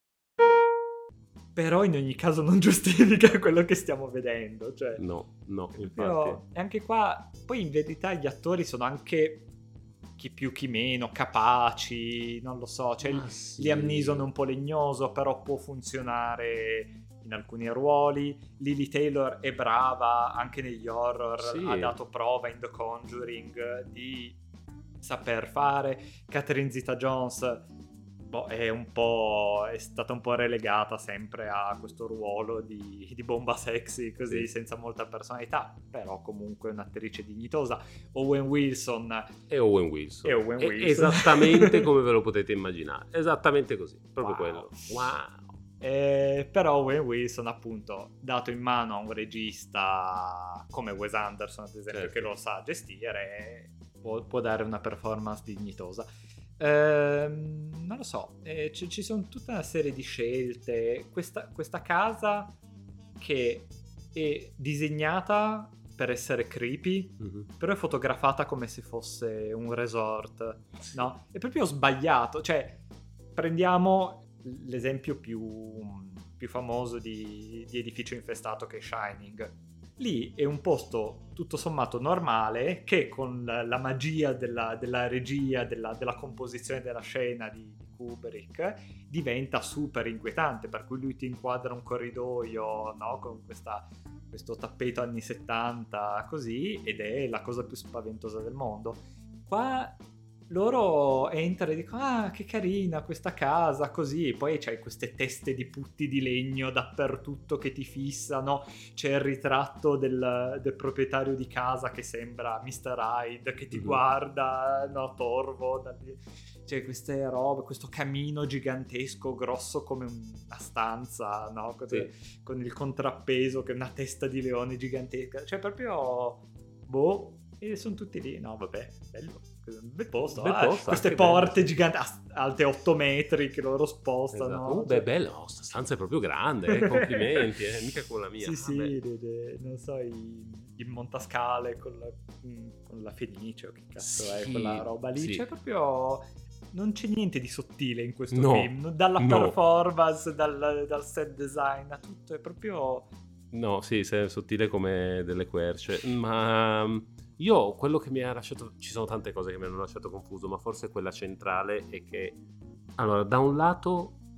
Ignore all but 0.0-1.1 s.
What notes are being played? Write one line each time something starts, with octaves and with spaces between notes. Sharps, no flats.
A#4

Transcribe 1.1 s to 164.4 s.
però in ogni caso non giustifica quello che stiamo vedendo. Cioè, no, no, infatti. Però, e anche qua, poi in verità gli attori sono anche chi più chi meno, capaci, non lo so, cioè ah, sì. Liam Neeson è un po' legnoso, però può funzionare in alcuni ruoli. Lily Taylor è brava anche negli horror, sì. ha dato prova in The Conjuring di saper fare. Catherine Zeta-Jones boh, è, un po', è stata un po' relegata sempre a questo ruolo di, di bomba sexy, così sì. senza molta personalità, però comunque un'attrice dignitosa. Owen Wilson. E Owen Wilson. E Owen Wilson. esattamente come ve lo potete immaginare, esattamente così, proprio wow. quello. Wow. Eh, però Owen Wilson, appunto, dato in mano a un regista come Wes Anderson, ad esempio, certo. che lo sa gestire, può, può dare una performance dignitosa. Ehm, non lo so, eh, ci, ci, sono tutta una serie di scelte. Questa, questa casa che è disegnata per essere creepy, mm-hmm. però è fotografata come se fosse un resort, no? È proprio sbagliato. Cioè, prendiamo l'esempio più, più famoso di, di edificio infestato che è Shining lì è un posto tutto sommato normale che con la, magia della, della regia, della, della, composizione della scena di, Kubrick diventa super inquietante, per cui lui ti inquadra un corridoio no? con questa, questo tappeto anni 70 così ed è la cosa più spaventosa del mondo. Qua loro entrano e dicono ah che carina questa casa così e poi c'hai queste teste di putti di legno dappertutto che ti fissano c'è il ritratto del, del proprietario di casa che sembra Mr. Hyde che ti mm-hmm. guarda no torvo da lì. c'è queste robe questo camino gigantesco grosso come una stanza no? con, sì. con il contrappeso che è una testa di leone gigantesca cioè proprio boh e sono tutti lì no vabbè bello bel posto, bel posto ah, queste porte bello. giganti alte 8 metri che loro spostano. Esatto. Uh, beh, bello, oh, sta stanza è proprio grande, eh, complimenti, eh, mica come la mia. Sì, ah, sì, de, de, non so, i, i montascale con la, mm, con la fenice o che cazzo sì, è quella roba lì, sì. c'è proprio... Non c'è niente di sottile in questo no, film, dalla no. performance, dal, dal set design, a tutto, è proprio... No, sì, è sottile come delle querce, ma io quello che mi ha lasciato, ci sono tante cose che mi hanno lasciato confuso, ma forse quella centrale è che, allora, da un lato